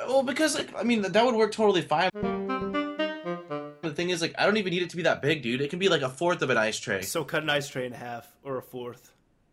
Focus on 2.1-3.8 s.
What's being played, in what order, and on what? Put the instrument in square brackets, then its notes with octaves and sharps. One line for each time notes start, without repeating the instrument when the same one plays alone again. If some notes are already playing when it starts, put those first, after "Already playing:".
[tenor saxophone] G#3
[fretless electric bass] G3 [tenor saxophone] A#3
[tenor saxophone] C4
[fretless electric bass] G3
[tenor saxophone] D4
D#4
F3
D3